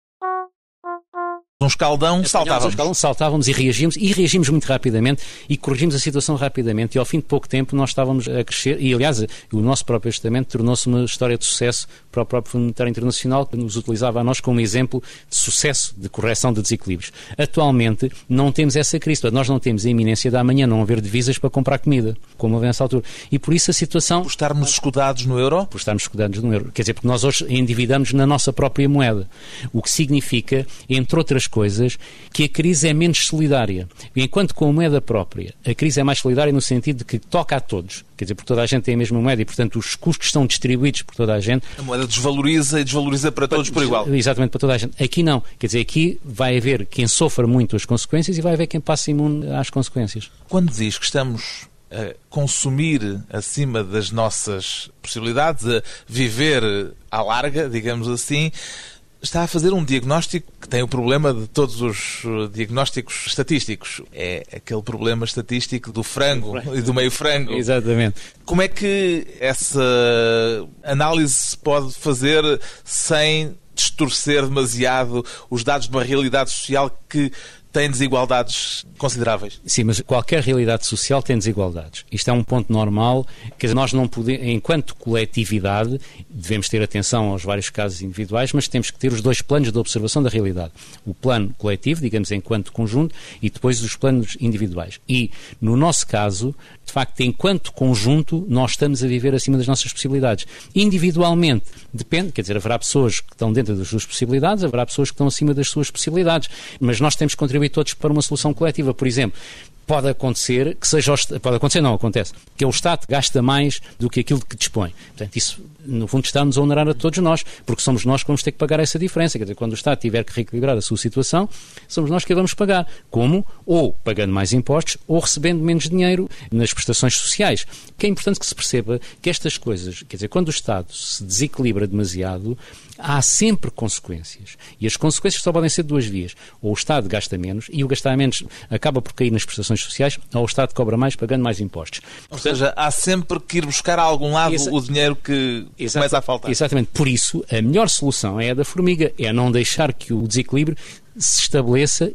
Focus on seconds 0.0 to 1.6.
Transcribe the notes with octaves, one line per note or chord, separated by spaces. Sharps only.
F#4
F4
F4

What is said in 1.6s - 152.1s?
um escaldão, saltávamos. Um escaldão, saltávamos e reagíamos, e reagimos muito rapidamente e corrigimos a situação rapidamente. E ao fim de pouco tempo nós estávamos a crescer, e aliás, o nosso próprio ajustamento tornou-se uma história de sucesso para o próprio Fundo Monetário Internacional, que nos utilizava a nós como exemplo de sucesso de correção de desequilíbrios. Atualmente não temos essa crise, nós não temos a iminência da manhã não haver divisas para comprar comida, como havia nessa altura. E por isso a situação... Por estarmos escudados no euro? Por estarmos escudados no euro. Quer dizer, porque nós hoje endividamos na nossa própria moeda. O que significa, entre outras coisas, que a crise é menos solidária. Enquanto com a moeda própria, a crise é mais solidária no sentido de que toca a todos. Quer dizer, porque toda a gente tem a mesma moeda e, portanto, os custos são distribuídos por toda a gente. A moeda desvaloriza e desvaloriza para todos por igual. Exatamente, para toda a gente. Aqui não. Quer dizer, aqui vai haver quem sofra muito as consequências e vai haver quem passe imune às consequências. Quando diz que estamos a consumir acima das nossas possibilidades, a viver à larga, digamos assim, está a fazer um diagnóstico que tem o problema de todos os uh, diagnósticos estatísticos. É aquele problema estatístico do frango e do meio frango. Exatamente. Como é que essa análise se pode fazer sem distorcer demasiado os dados de uma realidade social que tem desigualdades consideráveis. Sim, mas qualquer realidade social tem desigualdades. Isto é um ponto normal, dizer, nós não podemos, enquanto coletividade, devemos ter atenção aos vários casos individuais, mas temos que ter os dois planos de observação da realidade. O plano coletivo, digamos, enquanto conjunto, e depois os planos individuais. E, no nosso caso, de facto, enquanto conjunto, nós estamos a viver acima das nossas possibilidades. Individualmente, depende, quer dizer, haverá pessoas que estão dentro das suas possibilidades, haverá pessoas que estão acima das suas possibilidades, mas nós temos que contribuir todos para uma solução coletiva. Por exemplo, pode acontecer que seja pode acontecer não acontece que o Estado gasta mais do que aquilo que dispõe. Portanto isso no fundo está-nos a onerar a todos nós porque somos nós que vamos ter que pagar essa diferença. Quer dizer quando o Estado tiver que reequilibrar a sua situação somos nós que a vamos pagar. Como? Ou pagando mais impostos ou recebendo menos dinheiro nas prestações sociais. Que é importante que se perceba que estas coisas quer dizer quando o Estado se desequilibra demasiado há sempre consequências. E as consequências só podem ser de duas vias. Ou o Estado gasta menos, e o gastar menos acaba por cair nas prestações sociais, ou o Estado cobra mais pagando mais impostos. Ou Portanto, seja, há sempre que ir buscar a algum lado o dinheiro que começa a faltar. Exatamente. Por isso, a melhor solução é a da formiga, é não deixar que o desequilíbrio se estabeleça